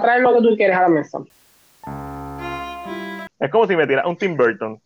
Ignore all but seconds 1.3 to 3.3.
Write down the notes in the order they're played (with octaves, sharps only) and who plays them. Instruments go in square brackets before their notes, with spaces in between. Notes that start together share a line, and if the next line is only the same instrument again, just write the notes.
[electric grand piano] C#2 A5
[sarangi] F4
[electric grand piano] G3 F4 [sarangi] E4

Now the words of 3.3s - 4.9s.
Es como si me tiras un Tim Burton.